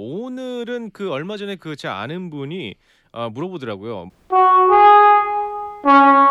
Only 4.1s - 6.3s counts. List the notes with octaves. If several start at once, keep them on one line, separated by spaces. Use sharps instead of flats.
F#4
G#4
C#4